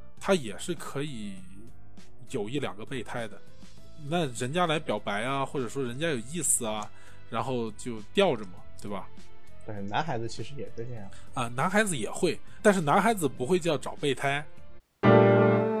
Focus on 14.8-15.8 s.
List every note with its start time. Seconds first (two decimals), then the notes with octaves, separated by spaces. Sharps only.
15.03 A#2 G3 A3 D4 G4
15.35 A3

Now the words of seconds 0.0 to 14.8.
她也是可以有一两个备胎的。那人家来表白啊，或者说人家有意思啊，然后就吊着嘛，对吧？对，男孩子其实也是这样。啊，男孩子也会，但是男孩子不会叫找备胎，